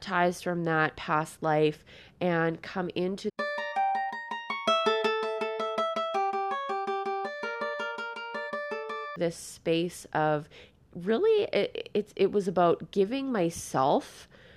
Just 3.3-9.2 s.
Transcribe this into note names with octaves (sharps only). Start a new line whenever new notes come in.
D5
A#5
G5
A#5
A#5
A#5
C#6
E5
A4
A4
E5
A4
E5
E5
E5
G4
G4
C#5
G4
G4
G4
D5
A#4
D5
A#4
A#4
A#4
D5
D5
A4
D5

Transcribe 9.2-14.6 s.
this space of really it, it, it was about giving myself